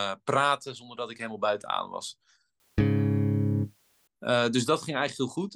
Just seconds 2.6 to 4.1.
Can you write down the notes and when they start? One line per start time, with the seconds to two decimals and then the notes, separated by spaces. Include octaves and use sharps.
2.78 G#2 C#3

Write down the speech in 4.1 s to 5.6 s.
dus dat ging eigenlijk heel goed.